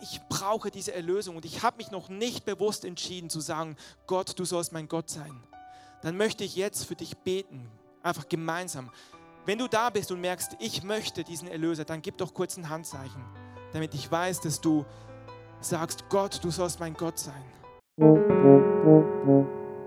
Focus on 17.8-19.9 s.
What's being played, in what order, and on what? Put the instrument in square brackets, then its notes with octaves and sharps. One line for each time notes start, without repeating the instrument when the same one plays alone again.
[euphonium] D#3 [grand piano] A3
[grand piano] G#3
F#3
[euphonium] C#3 [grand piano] G#3
[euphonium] D#3
C#3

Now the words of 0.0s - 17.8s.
ich brauche diese Erlösung und ich habe mich noch nicht bewusst entschieden zu sagen, Gott, du sollst mein Gott sein. Dann möchte ich jetzt für dich beten, einfach gemeinsam. Wenn du da bist und merkst, ich möchte diesen Erlöser, dann gib doch kurz ein Handzeichen, damit ich weiß, dass du sagst, Gott, du sollst mein Gott sein.